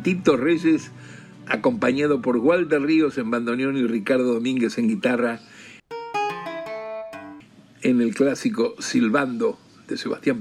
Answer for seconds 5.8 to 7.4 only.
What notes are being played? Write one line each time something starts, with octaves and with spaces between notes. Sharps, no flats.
A#4
G#4
F3
E4
A3
G2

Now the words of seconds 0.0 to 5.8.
Tito Reyes acompañado por Walter Ríos en bandoneón y Ricardo Domínguez en guitarra